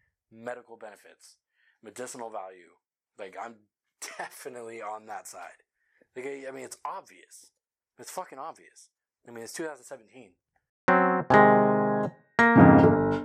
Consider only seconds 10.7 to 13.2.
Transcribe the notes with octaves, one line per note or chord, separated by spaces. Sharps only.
F#3 C4 C#4
C3 D#3 G#3 G#5 A#6
A#3 A#6
F2 G#2 C#3
G1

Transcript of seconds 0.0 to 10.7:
medical benefits, medicinal value. Like I'm definitely on that side. Like I mean, it's obvious. It's fucking obvious. I mean, it's 2017.